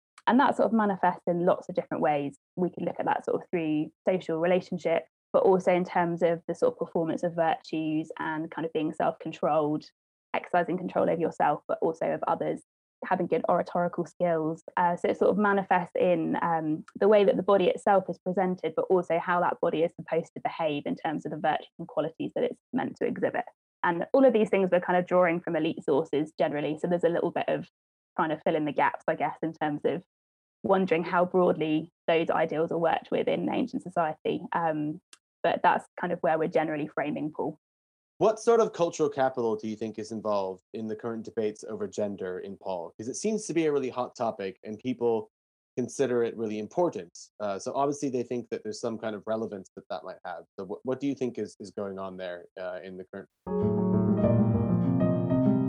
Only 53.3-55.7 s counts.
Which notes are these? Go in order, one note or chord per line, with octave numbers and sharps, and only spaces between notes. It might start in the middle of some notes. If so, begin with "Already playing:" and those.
F#3 G#4
A2
F#3
A2
G3
D#5
A#2 D5
G3
A#2
F3
C3
F3 D#5
C3
C3 D#5
G3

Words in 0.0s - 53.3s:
And that sort of manifests in lots of different ways. We can look at that sort of through social relationships but also in terms of the sort of performance of virtues and kind of being self-controlled exercising control over yourself but also of others having good oratorical skills. Uh, so it sort of manifests in um, the way that the body itself is presented, but also how that body is supposed to behave in terms of the virtues and qualities that it's meant to exhibit. And all of these things we're kind of drawing from elite sources generally. So there's a little bit of trying to fill in the gaps, I guess, in terms of wondering how broadly those ideals are worked with in ancient society. Um, but that's kind of where we're generally framing Paul. What sort of cultural capital do you think is involved in the current debates over gender in Paul? Because it seems to be a really hot topic and people consider it really important. Uh, so obviously they think that there's some kind of relevance that that might have. So what, what do you think is, is going on there uh, in the current